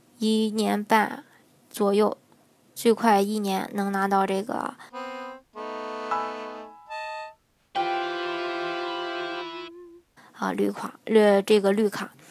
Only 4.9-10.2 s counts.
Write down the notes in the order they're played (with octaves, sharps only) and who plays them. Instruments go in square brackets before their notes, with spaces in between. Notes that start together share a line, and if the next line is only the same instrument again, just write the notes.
[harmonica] B3 C4
A3 B3 D#4
[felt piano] G#5 B5 E6
[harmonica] D#5 A5
[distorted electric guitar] E4 B4 [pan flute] F4 [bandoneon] G4 C5 F5 [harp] G5